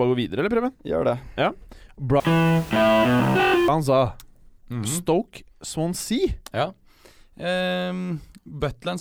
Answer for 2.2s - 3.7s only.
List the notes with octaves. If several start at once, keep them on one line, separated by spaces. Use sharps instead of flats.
E3
A2 E4
B2
C2
F#4 G5
F4